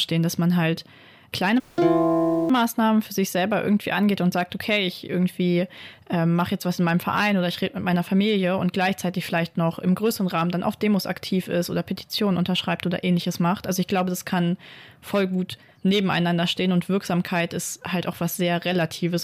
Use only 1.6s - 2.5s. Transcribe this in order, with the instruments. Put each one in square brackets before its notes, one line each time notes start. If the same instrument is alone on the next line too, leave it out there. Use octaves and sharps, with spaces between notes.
[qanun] E3 F4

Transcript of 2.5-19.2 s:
Maßnahmen für sich selber irgendwie angeht und sagt, okay, ich irgendwie ähm, mache jetzt was in meinem Verein oder ich rede mit meiner Familie und gleichzeitig vielleicht noch im größeren Rahmen dann auf Demos aktiv ist oder Petitionen unterschreibt oder ähnliches macht. Also ich glaube, das kann voll gut nebeneinander stehen und Wirksamkeit ist halt auch was sehr Relatives